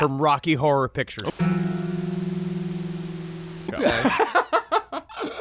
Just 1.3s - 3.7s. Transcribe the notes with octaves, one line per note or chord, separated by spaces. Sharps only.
E3 F#3 E4 F4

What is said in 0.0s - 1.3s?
from Rocky Horror Picture Show.